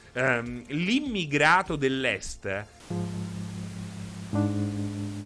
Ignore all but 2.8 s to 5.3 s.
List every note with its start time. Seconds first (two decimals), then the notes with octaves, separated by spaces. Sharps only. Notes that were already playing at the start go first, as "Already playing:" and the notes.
2.90 G#2 F3 G#3
4.33 G#2 G#3 D4